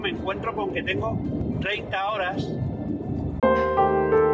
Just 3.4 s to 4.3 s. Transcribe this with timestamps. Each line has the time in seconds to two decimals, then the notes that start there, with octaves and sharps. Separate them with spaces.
3.43 D#2 C5
3.77 D#3 A3 G4
4.12 A4